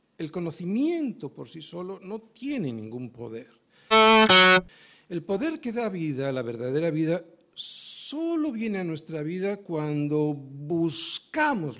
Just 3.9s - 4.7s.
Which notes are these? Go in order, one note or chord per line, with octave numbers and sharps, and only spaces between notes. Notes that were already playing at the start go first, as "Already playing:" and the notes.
Already playing: A3
F#3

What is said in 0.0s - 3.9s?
El conocimiento por sí solo no tiene ningún poder.